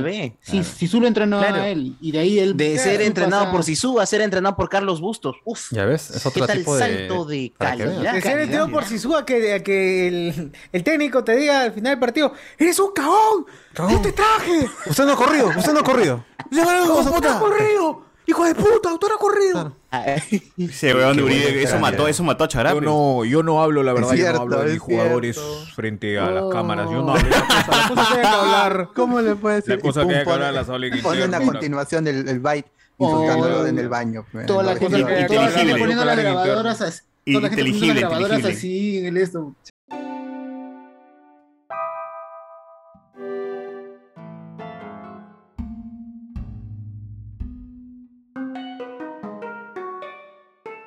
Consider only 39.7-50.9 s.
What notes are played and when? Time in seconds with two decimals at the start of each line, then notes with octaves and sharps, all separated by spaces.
39.91 C4 D4 F#4 A5
41.70 E5 G5 B5 D6 D#6
43.17 B3 G4 D5
44.16 A2 E3
44.58 F2 A4 E5 F5 A5
44.80 G#2 C5
45.03 F#4 E6
45.58 A3 A#3
46.36 A#1 G#2
47.40 B3
48.36 C4
48.55 F#5
48.80 B4
49.00 D#4
49.23 G#3
49.42 A#4
49.76 F#4
50.02 D5
50.66 A4